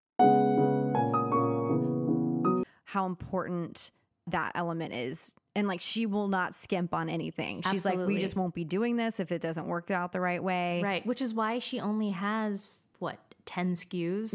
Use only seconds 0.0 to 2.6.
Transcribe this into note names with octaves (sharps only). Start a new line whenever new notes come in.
C#3 G#3 B3 F#5
C#3 G#3 B3
A#2 A#3 C#4 G#5
D#6
A#2 A#3 C#4 C#6
C#3 E3 B3
C#3 E3 B3
F#3 B3 D#6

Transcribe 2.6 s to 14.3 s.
how important that element is. And like she will not skimp on anything. She's like, we just won't be doing this if it doesn't work out the right way. Right, which is why she only has what 10 SKUs.